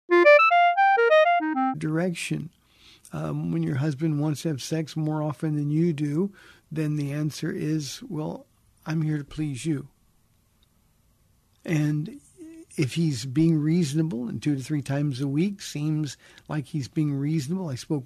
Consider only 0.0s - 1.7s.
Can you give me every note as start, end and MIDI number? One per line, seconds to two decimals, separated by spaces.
0.11 0.21 65
0.25 0.38 74
0.39 0.47 88
0.51 0.70 77
0.77 0.95 79
0.97 1.07 70
1.10 1.22 75
1.25 1.40 77
1.40 1.51 63
1.55 1.70 60